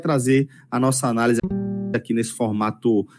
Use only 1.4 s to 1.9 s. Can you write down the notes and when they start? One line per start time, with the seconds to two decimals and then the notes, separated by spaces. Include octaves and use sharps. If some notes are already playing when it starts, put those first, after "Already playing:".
1.43 F#3
1.50 A#2 G3